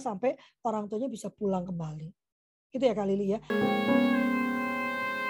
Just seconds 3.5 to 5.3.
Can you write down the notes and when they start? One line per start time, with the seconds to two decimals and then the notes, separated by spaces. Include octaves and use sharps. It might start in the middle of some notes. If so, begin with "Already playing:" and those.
Already playing: G#3 A#3 C#5
3.61 A#3 C4
3.88 B3 C#4
4.14 C5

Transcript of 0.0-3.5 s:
sampai orang tuanya bisa pulang kembali. Gitu ya Kak Lili ya.